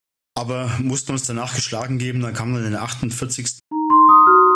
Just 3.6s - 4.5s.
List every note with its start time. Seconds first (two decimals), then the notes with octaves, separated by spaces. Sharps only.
3.71 D#4 A#5
3.90 D#4 C6
4.08 D#4 D#6
4.27 F#4 F6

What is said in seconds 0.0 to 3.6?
Aber mussten uns danach geschlagen geben. Dann kam dann in der 48.